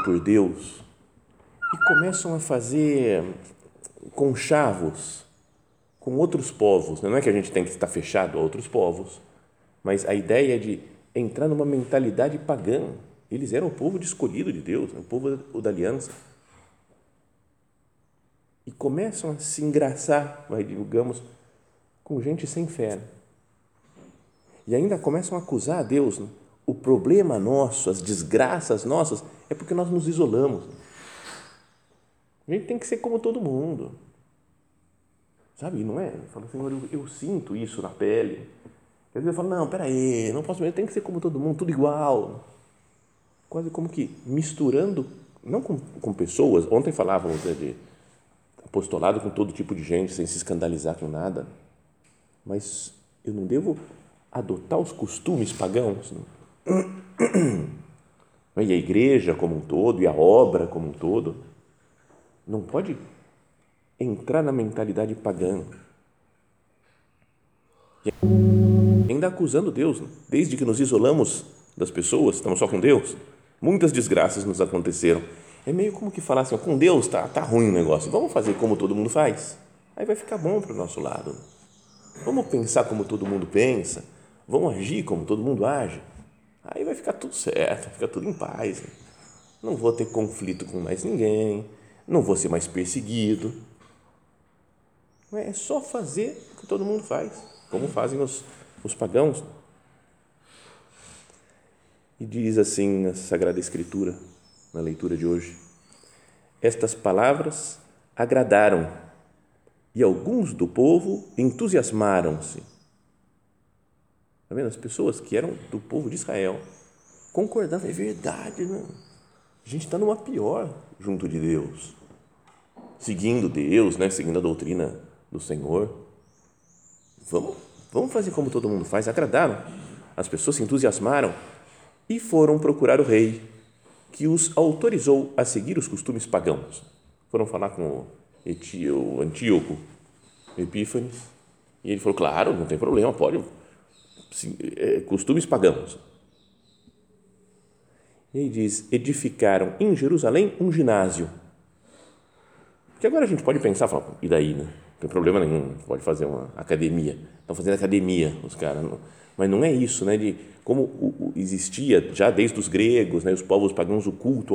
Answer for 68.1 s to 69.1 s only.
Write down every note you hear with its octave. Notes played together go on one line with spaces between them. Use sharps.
G#2 F#3